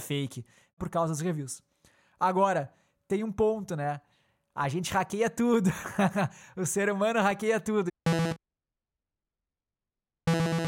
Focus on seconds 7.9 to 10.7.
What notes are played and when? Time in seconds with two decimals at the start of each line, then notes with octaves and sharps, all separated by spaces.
8.06 E3
10.27 E3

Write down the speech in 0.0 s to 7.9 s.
fake por causa dos reviews. Agora, tem um ponto, né? A gente hackeia tudo. o ser humano hackeia tudo.